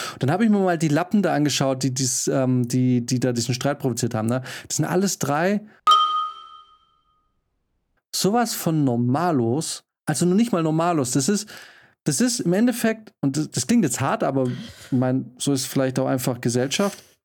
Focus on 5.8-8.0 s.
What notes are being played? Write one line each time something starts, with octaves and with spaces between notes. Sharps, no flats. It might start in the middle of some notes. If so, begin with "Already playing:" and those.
D#6 E6 G7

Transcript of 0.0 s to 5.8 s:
dann habe ich mir mal die Lappen da angeschaut, die, dies, ähm, die, die da diesen Streit provoziert haben. Ne? Das sind alles drei